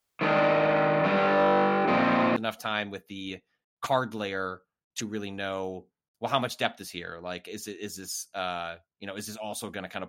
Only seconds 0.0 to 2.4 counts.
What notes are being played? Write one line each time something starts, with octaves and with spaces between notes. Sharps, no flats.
D#3 G#3 D4
D3 G3 D4
A#2 F3 C4 D#4